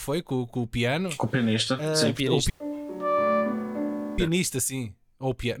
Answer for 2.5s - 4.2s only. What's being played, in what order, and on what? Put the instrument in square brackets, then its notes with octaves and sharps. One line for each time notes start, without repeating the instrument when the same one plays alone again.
[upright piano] D4
F#3
[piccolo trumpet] D5
[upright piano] A2
B3
D4